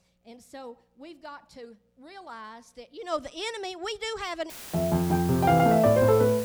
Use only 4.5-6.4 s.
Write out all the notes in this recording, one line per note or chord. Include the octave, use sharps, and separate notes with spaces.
F2 E5
F2
F2 G5
C3
G5
E3 F5
F5
A3
E5
A2 D5
C5
A2
A4
A3 B4